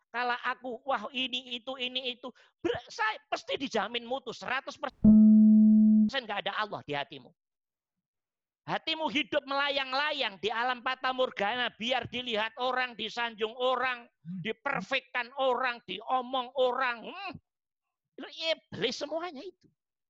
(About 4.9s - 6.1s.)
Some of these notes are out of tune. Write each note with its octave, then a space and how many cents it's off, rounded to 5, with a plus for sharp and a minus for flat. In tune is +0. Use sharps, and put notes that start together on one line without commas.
A3 -35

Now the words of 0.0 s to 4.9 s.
kalau aku, wah ini, itu, ini, itu. Saya pasti dijamin mutus. 100%